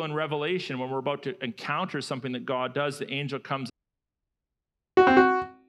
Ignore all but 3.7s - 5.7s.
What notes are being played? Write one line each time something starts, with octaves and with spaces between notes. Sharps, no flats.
F#4
C4
F#4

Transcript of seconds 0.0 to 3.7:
in Revelation, when we're about to encounter something that God does, the angel comes